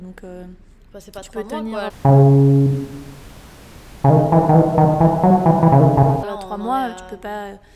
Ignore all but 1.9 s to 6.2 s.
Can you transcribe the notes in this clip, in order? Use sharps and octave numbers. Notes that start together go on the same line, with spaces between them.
C#3
C#3
D#3
E3
D#3
E3
D#3
E3
F#3
E3
E3
C#3
D#3
C#3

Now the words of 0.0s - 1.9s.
Donc, pas tu peux mois, tenir quoi.